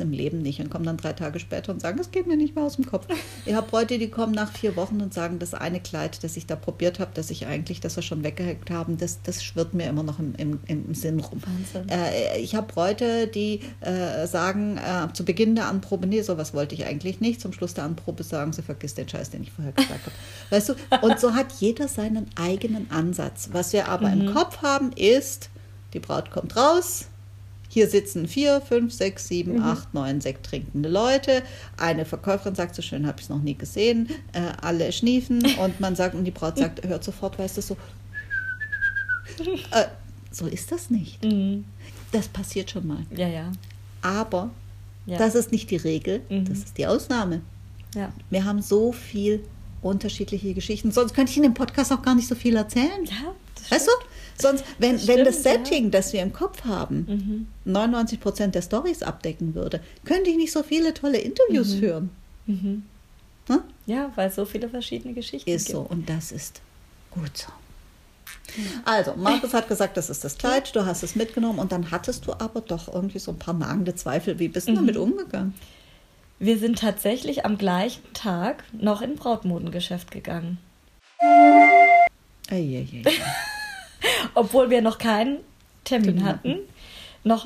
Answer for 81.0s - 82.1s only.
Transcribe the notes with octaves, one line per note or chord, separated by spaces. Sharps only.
D4 F5
D4
G4